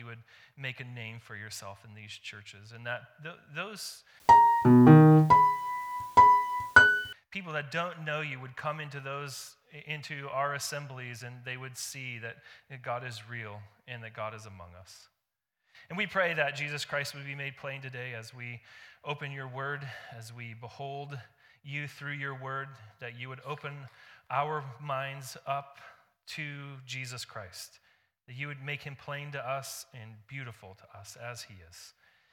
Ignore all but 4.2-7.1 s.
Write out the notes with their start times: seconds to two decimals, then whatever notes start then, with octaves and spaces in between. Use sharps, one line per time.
4.29 A#5
4.65 B2
4.87 D#3
5.30 B5
6.17 B5
6.76 F#6